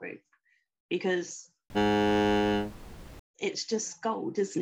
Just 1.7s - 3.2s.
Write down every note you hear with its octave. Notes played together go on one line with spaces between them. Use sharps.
G#2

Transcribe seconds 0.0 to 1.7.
group? Because